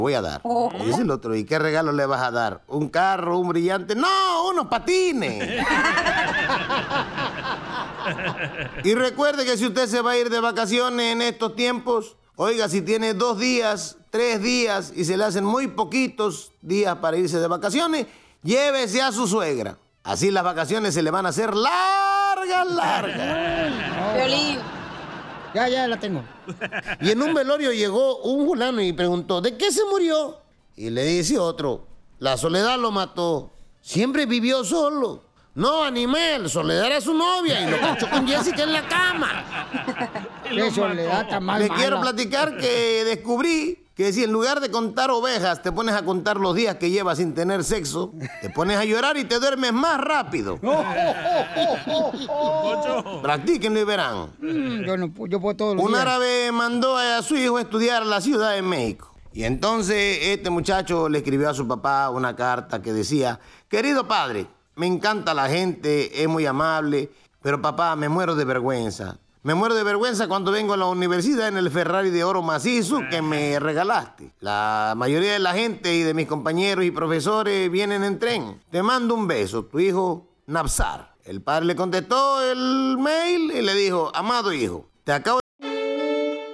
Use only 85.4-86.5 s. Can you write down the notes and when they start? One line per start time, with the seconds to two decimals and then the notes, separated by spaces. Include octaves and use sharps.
85.62 C#4 A4
85.96 D4 A4